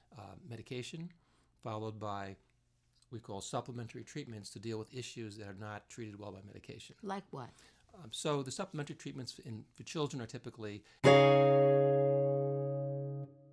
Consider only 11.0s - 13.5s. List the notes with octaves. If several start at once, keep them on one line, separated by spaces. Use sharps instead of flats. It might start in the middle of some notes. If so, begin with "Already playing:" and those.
C#3 D#4 G#4 B4 C#5 F5